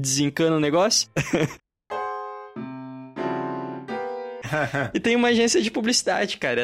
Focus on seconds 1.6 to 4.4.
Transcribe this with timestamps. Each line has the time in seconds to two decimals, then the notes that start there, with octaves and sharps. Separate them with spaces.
1.90 G#4 C5 F#5
2.56 C3
3.16 C#3 F3 G3 C4 E4 F#4
3.88 A#3 B3 G4